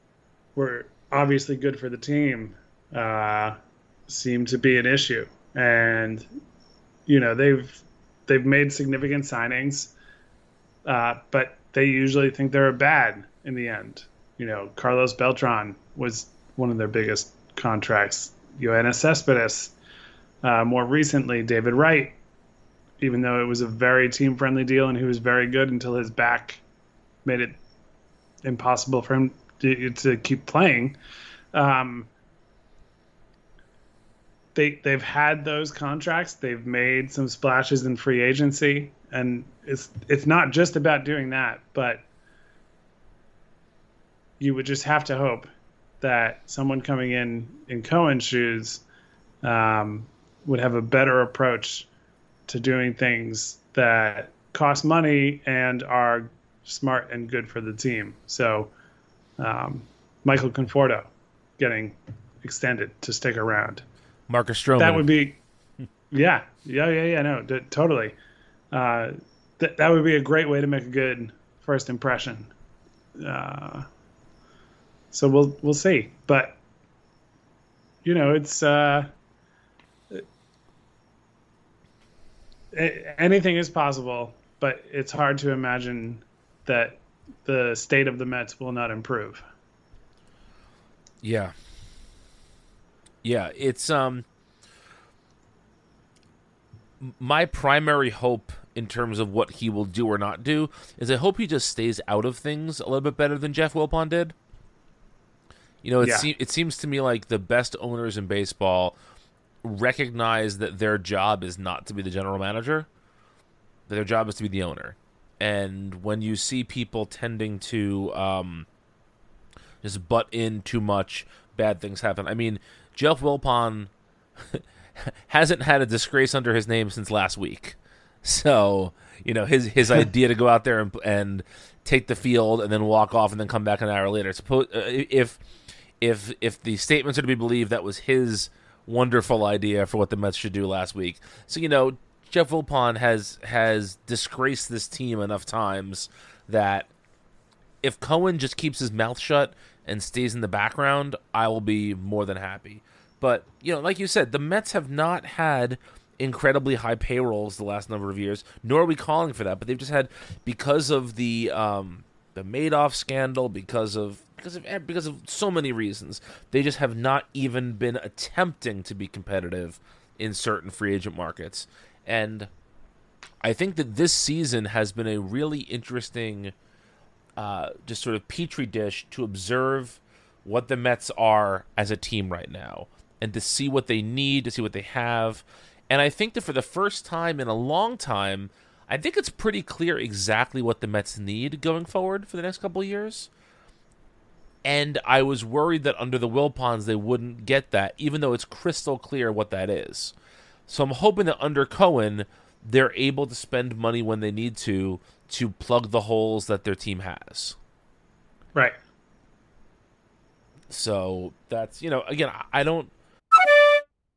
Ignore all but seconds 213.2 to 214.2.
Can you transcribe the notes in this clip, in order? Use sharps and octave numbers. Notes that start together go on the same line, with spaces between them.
E6
F#5
D5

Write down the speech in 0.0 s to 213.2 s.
were obviously good for the team uh, seemed to be an issue. And you know they've they've made significant signings, uh, but they usually think they're bad in the end. You know, Carlos Beltran was one of their biggest contracts. Yoenis Cespedes. Uh, more recently, David Wright, even though it was a very team friendly deal and he was very good until his back made it impossible for him to, to keep playing. Um, they they've had those contracts. They've made some splashes in free agency, and it's it's not just about doing that, but you would just have to hope that someone coming in in Cohen's shoes um, would have a better approach to doing things that cost money and are smart and good for the team. So, um, Michael Conforto getting extended to stick around. Marcus Stroman. That would be, yeah, yeah, yeah, yeah. No, d- totally. Uh, th- that would be a great way to make a good first impression. Uh, so we'll we'll see, but you know, it's uh, anything is possible, but it's hard to imagine that the state of the Mets will not improve. Yeah. Yeah, it's um my primary hope in terms of what he will do or not do is I hope he just stays out of things a little bit better than Jeff Wilpon did. You know, it, yeah. se- it seems to me like the best owners in baseball recognize that their job is not to be the general manager, that their job is to be the owner. And when you see people tending to um, just butt in too much, bad things happen. I mean, Jeff Wilpon hasn't had a disgrace under his name since last week. So, you know, his his idea to go out there and, and take the field and then walk off and then come back an hour later. Suppose uh, if if if the statements are to be believed, that was his wonderful idea for what the Mets should do last week. So you know, Jeff Wilpon has has disgraced this team enough times that if Cohen just keeps his mouth shut and stays in the background, I will be more than happy. But you know, like you said, the Mets have not had incredibly high payrolls the last number of years, nor are we calling for that. But they've just had because of the um, the Madoff scandal, because of because of eh, because of so many reasons. They just have not even been attempting to be competitive in certain free agent markets. And I think that this season has been a really interesting uh, just sort of petri dish to observe what the Mets are as a team right now and to see what they need, to see what they have. And I think that for the first time in a long time, I think it's pretty clear exactly what the Mets need going forward for the next couple of years and I was worried that under the Wilpons they wouldn't get that, even though it's crystal clear what that is. So I'm hoping that under Cohen they're able to spend money when they need to to plug the holes that their team has. Right. So that's you know again I don't